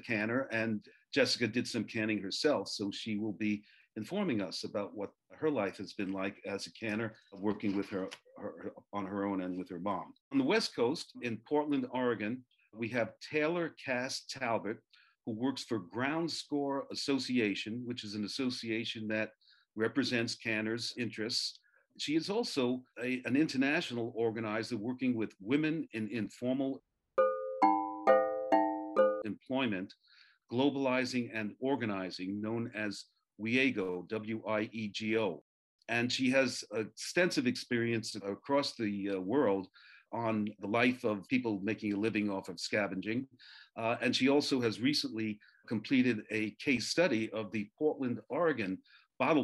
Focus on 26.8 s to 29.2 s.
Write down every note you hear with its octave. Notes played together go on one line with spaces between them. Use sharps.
A4 C5
D#4 G5 B5
A4 C5 E5 G5
D#4 E5 G5
A4 C5